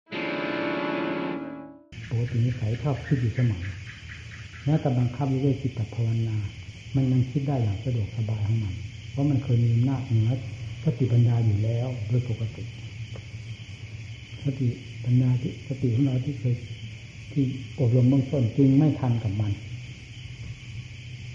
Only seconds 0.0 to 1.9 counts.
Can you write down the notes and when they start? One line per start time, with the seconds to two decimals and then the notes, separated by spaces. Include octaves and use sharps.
0.12 D#2 A2 F3 G#3 C#4 D4 E4